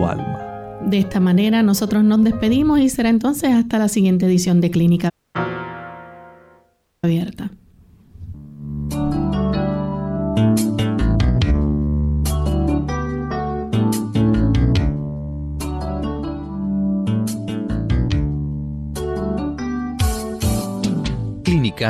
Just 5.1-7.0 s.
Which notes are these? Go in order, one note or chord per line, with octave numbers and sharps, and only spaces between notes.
E2 A#2 F3 F#4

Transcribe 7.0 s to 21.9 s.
Abierta. Clínica